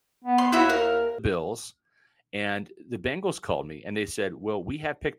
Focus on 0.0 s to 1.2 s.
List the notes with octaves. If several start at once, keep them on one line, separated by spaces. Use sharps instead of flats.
B3
C6
D#2 E4 F#4 E5
A#4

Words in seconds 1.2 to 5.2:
Bills. And the Bengals called me and they said, Well, we have pick